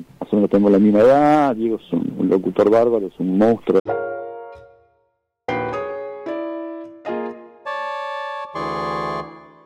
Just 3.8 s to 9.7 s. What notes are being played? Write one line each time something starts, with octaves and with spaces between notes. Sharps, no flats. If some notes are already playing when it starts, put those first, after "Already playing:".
F4 G#4 A#4 C#5 F5
A#1 D#2 F#4 B4 G5 C7
G#4 C#5 D#6
E4 D5
A#3 F4 G#4 D#5 F5
C#5 D5 A5
D2 E3 G#4 D5 C6 C#6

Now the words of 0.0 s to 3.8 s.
más o menos tenemos la misma edad, Diego es un, locutor bárbaro, es un monstruo